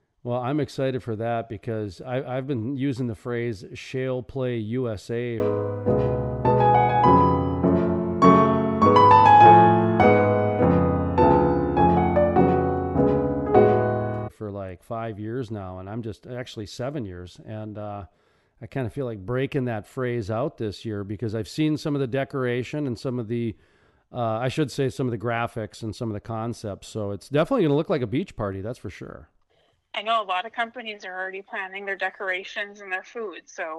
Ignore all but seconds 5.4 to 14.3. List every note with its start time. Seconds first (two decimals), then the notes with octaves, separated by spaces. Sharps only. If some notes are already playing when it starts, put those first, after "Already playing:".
Already playing: G#2 G#3 B3
5.86 C#2 B2 G#3 B3
6.45 B2 G#3 B3 A5
6.60 G#5
6.74 F#5
6.89 G#5
7.03 F2 C#3 F#3 B3 B5
7.63 F#2 F3 A3
8.22 F#2 C#3 F#3 A3 C#6
8.82 G#2 G#3 B3 C#6
8.96 B5
9.11 A5
9.26 G#5
9.40 A2 F3 A3 G#5
10.00 G#2 G#3 B3 F#5
10.59 F2 C#3 G#3 B3
11.18 D2 C#3 F3 B3 A5
11.77 F2 C#3 F3 A3 G#5
11.97 F#5
12.16 D5
12.36 F2 C#3 F#3 B3 F#4
12.95 D2 C#3 G#3 B3
13.46 G#4
13.54 A2 G#3 B3 F#4